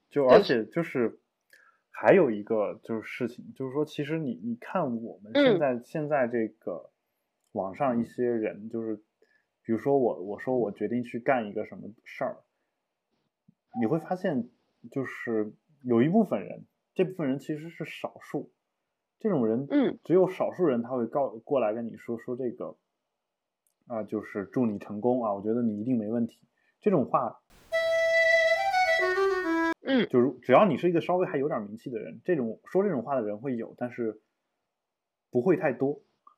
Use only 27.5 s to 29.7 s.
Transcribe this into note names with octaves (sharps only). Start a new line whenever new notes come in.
E5
G5
F#5
E5
F#4
G4
F#4
E4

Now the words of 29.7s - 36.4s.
嗯，就是只要你是一个稍微还有点名气的人，这种说这种话的人会有，但是不会太多。